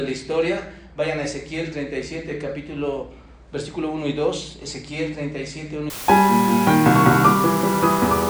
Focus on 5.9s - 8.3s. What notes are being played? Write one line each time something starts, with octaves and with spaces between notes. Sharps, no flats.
G3 G#5
A#2
A#2
D#3 G5
C2
C#6
C2 C#6
G3 D6
E3
G3
E3 D#6
E2
D6